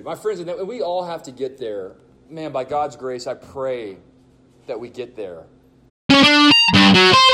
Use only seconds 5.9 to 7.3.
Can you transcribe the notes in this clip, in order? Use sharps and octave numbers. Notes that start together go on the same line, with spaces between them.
C#4 C#5
D4
A#5
G2
F#3
C5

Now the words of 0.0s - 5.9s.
My friends, and we all have to get there. Man, by God's grace, I pray that we get there.